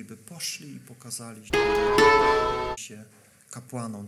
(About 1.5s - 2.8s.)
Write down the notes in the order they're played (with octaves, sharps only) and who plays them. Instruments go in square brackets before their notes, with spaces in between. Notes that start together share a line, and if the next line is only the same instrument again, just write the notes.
[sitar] A2 [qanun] G#4
[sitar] G#2
G#2
B2
[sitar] C#3 [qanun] A4
[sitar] B2